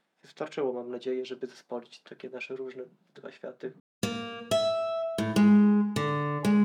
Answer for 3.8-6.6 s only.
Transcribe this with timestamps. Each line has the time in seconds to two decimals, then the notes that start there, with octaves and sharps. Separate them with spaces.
4.03 A#3
4.51 E5
5.18 A2
5.36 G#3
5.96 D3
6.45 G#3